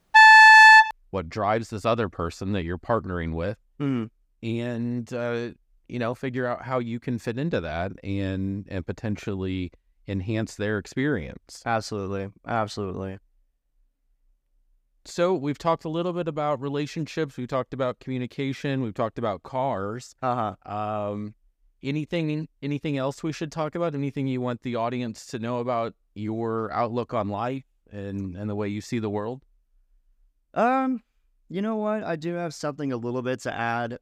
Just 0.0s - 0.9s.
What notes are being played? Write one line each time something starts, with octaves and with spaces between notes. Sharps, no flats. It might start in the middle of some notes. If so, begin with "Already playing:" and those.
A5